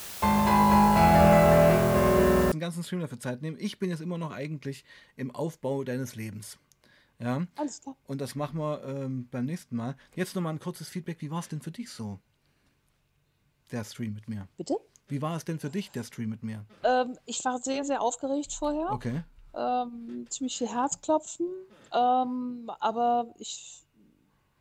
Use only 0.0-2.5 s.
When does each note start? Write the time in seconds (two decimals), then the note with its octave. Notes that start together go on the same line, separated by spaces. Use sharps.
0.22 G#1 A5 C6
0.38 A5
0.47 G#1 G#5 B5
0.71 G#1 G#5 B5
0.96 E2 E5 G#5
1.11 E5
1.14 D5 F5
1.21 E1
1.32 E5
1.45 E1
1.52 D5
1.69 B2 D5
1.94 B1
2.18 B1